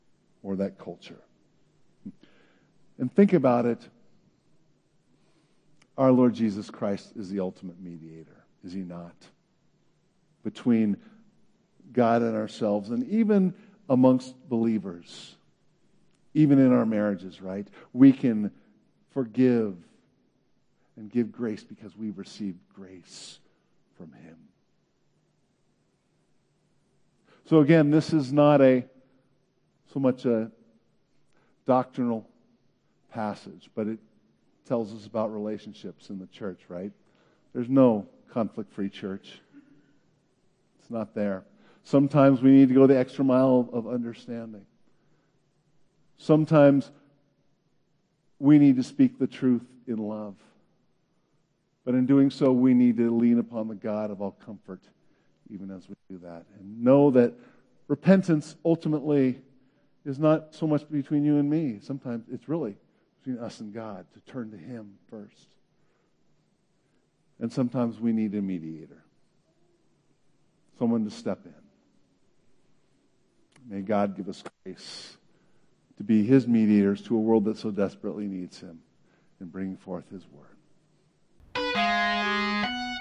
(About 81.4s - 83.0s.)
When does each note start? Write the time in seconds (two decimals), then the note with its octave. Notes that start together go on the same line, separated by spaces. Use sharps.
81.56 D4 B4
81.75 G#3 F5
82.24 G4
82.64 B3 F#5